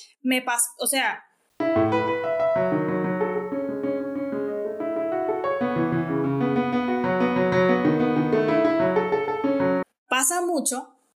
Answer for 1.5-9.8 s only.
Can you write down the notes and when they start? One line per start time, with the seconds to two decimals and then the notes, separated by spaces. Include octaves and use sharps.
1.60 E4
1.76 A2
1.92 B4
2.08 B4
2.24 E5
2.40 E5
2.56 F#3
2.72 D#3
2.88 F#3
3.04 F#3
3.21 A4
3.36 A4
3.52 C#4
3.69 G#3
3.83 C#4
4.00 C#4
4.15 C#4
4.32 G#3
4.48 D#5
4.65 A3
4.80 E4
4.96 E4
5.12 F#4
5.28 A4
5.44 C#5
5.61 B3
5.76 E3
5.92 E3
6.08 C#3
6.24 C#3
6.41 B3
6.56 B3
6.73 B3
6.88 F#4
7.04 F#3
7.20 B3
7.36 F#3
7.52 F#3
7.69 B3
7.85 D#3
8.00 B3
8.16 D#3
8.33 A3
8.48 E4
8.65 E4
8.80 F#3
8.96 A4
9.12 A4
9.28 A4
9.44 C#4
9.60 F#3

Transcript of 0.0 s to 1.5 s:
me pasa, o sea,